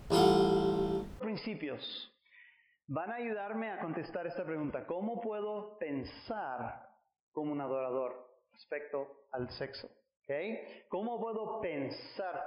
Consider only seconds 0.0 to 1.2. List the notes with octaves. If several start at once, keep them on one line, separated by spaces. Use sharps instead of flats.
A1 G3 F4 F#5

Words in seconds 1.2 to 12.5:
principios van a ayudarme a contestar esta pregunta. ¿Cómo puedo pensar como un adorador? respecto al sexo. ¿okay? ¿Cómo puedo pensar